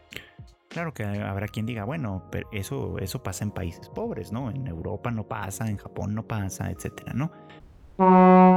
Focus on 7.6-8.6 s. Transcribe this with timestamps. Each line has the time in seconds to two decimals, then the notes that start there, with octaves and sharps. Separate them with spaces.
8.00 F#3